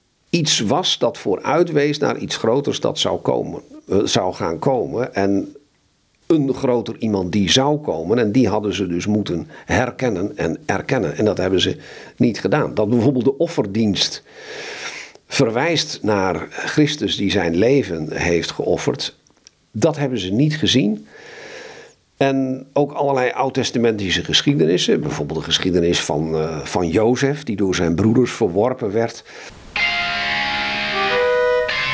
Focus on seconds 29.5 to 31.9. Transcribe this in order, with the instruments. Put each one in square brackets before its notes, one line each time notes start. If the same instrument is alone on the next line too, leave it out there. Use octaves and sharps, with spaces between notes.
[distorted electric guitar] G#3 F5
[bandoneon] G4
B4 D#5
[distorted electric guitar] D5 C6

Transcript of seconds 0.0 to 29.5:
iets was dat vooruitwees naar iets groters dat zou komen. Eh, zou gaan komen. En een groter iemand die zou komen. En die hadden ze dus moeten herkennen en erkennen. En dat hebben ze niet gedaan. Dat bijvoorbeeld de offerdienst verwijst naar Christus die zijn leven heeft geofferd. Dat hebben ze niet gezien. En ook allerlei oud-testamentische geschiedenissen. Bijvoorbeeld de geschiedenis van, uh, van Jozef, die door zijn broeders verworpen werd.